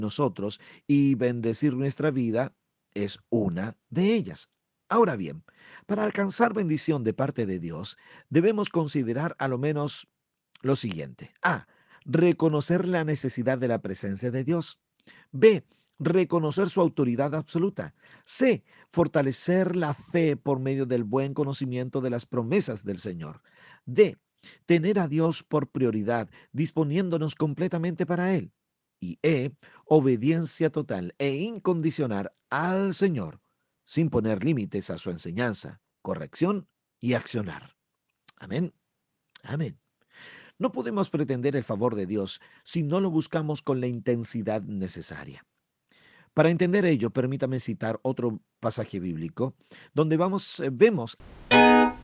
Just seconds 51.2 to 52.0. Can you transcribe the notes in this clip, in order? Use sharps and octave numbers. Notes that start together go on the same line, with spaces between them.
B3 D#4 G#4